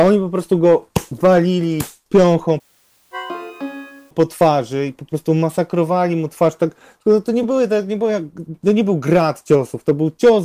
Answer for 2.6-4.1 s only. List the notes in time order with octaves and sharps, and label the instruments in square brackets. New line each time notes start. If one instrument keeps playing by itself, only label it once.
[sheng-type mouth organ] F#4 C5 B5
[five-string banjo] F4 A4 [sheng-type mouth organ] D#6
[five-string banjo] C#4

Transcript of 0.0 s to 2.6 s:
oni po prostu go walili piąchą